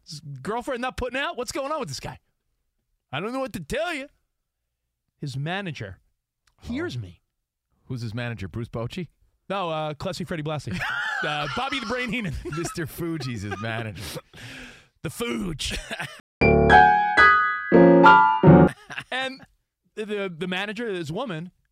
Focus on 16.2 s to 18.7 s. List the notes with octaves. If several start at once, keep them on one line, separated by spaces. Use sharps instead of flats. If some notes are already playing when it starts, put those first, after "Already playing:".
D1 D7
F#5 G#5 G6 G#6
D#6 F#6 G#6 B6
F3 A#3 C#4
A5 B5 D6 F6
E2 D3 F3 F#3